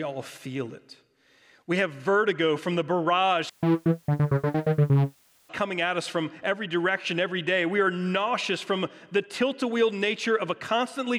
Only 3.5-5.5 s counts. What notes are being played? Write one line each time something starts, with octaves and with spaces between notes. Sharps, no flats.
E3
E3
D3
D3
C#3
D3
D#3
D#3
D3
C#3